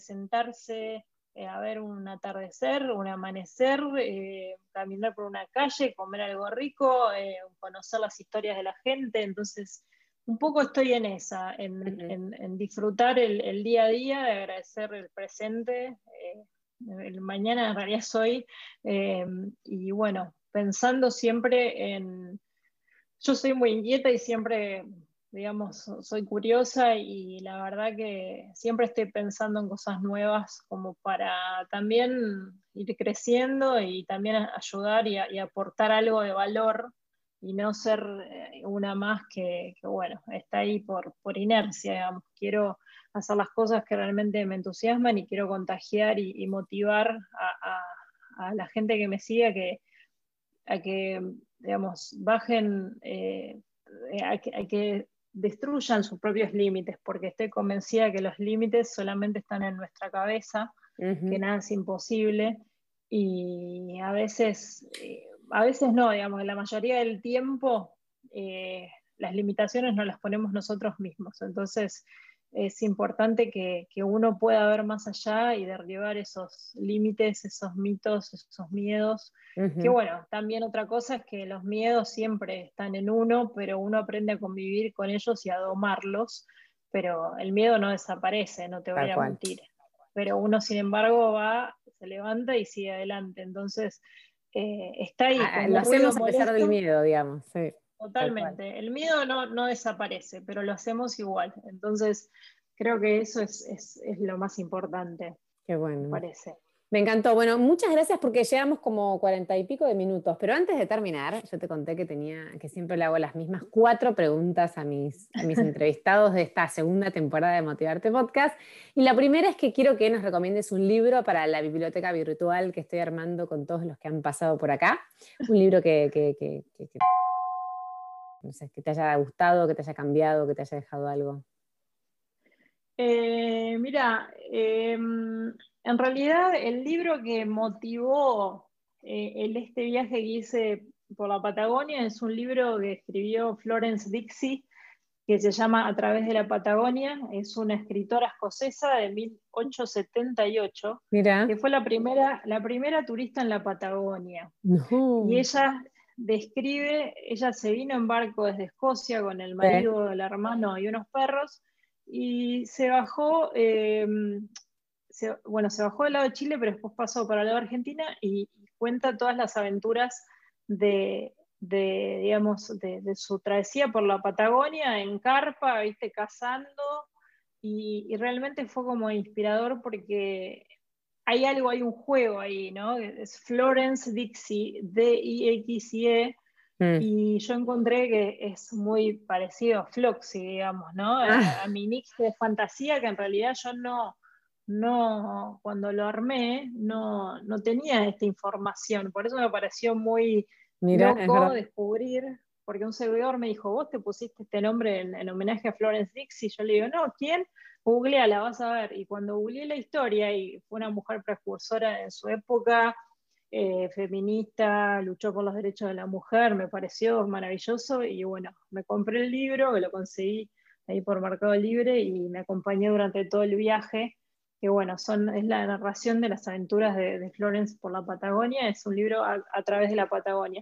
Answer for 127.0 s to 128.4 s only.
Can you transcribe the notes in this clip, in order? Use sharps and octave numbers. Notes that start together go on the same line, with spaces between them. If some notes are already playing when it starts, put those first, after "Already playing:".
F#5 G#5 C6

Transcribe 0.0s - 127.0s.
sentarse eh, a ver un atardecer, un amanecer, eh, caminar por una calle, comer algo rico, eh, conocer las historias de la gente. Entonces, un poco estoy en esa, en, disfrutar el, día a día, de agradecer el presente. Eh, el mañana en realidad soy, eh, y bueno, pensando siempre en. Yo soy muy inquieta y siempre digamos, soy curiosa y la verdad que siempre estoy pensando en cosas nuevas como para también ir creciendo y también ayudar y, aportar algo de valor y no ser eh, una más que, bueno, está ahí por, por inercia, digamos. Quiero hacer las cosas que realmente me entusiasman y quiero contagiar y, motivar a, la gente que me siga que, a que, digamos, bajen, eh, a, que, destruyan sus propios límites, porque estoy convencida que los límites solamente están en nuestra cabeza, que nada es imposible, y a veces, eh, a veces no, digamos, la mayoría del tiempo eh, las limitaciones no las ponemos nosotros mismos. Entonces, es importante que, uno pueda ver más allá y derribar esos límites, esos mitos, esos miedos. Que bueno, también otra cosa es que los miedos siempre están en uno, pero uno aprende a convivir con ellos y a domarlos, pero el miedo no desaparece, no te voy a mentir. Pero uno, sin embargo, va, se levanta y sigue adelante. Entonces, eh, está ahí. Ah, lo hacemos a pesar del miedo, digamos. Sí. Totalmente. El miedo no, desaparece, pero lo hacemos igual. Entonces, creo que eso es, lo más importante. Qué bueno. Me parece. Me encantó. Bueno, muchas gracias porque llevamos como cuarenta y pico de minutos, pero antes de terminar, yo te conté que tenía, que siempre le hago las mismas cuatro preguntas a mis, a mis entrevistados de esta segunda temporada de Motivarte Podcast. Y la primera es que quiero que nos recomiendes un libro para la biblioteca virtual que estoy armando con todos los que han pasado por acá. Un libro que, que, que,